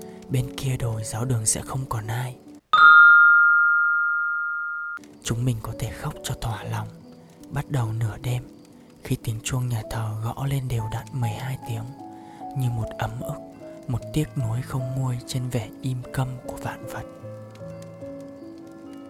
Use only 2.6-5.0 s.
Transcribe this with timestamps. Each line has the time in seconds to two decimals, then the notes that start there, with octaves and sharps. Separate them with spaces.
2.73 D#6 F6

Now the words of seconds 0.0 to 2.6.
Bên kia đồi giáo đường sẽ không còn ai.